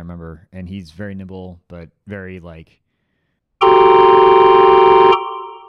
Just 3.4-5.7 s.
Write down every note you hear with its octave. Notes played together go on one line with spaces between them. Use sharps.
F#4 G4 A4 G5 A#5 C6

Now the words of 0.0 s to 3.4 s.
I remember, and he's very nimble, but very like